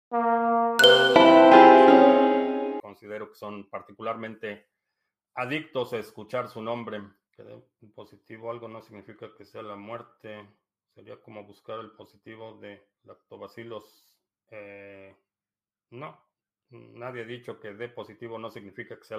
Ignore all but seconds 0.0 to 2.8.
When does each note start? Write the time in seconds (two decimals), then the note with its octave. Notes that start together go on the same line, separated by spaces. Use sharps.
0.13 A#3
0.79 C3 B4 F#6
1.16 C4 E4 A5
1.52 E4 F4 G4 G#4
1.88 C#4 D#4 C#5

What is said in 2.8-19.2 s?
considero que son particularmente adictos a escuchar su nombre. Que de positivo algo no significa que sea la muerte. Sería como buscar el positivo de lactobacilos. Eh, no, nadie ha dicho que de positivo no significa que sea